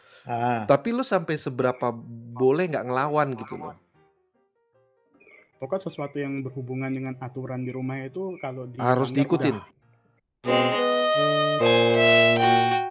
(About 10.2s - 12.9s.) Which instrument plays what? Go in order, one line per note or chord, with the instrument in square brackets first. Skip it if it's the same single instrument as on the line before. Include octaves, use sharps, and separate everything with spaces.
[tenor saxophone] B2 [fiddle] G#3 C4
[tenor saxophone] B3 [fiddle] D#5
[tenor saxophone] D3
[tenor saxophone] A#2 [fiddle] C5 G#5
[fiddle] E5
F#4 G5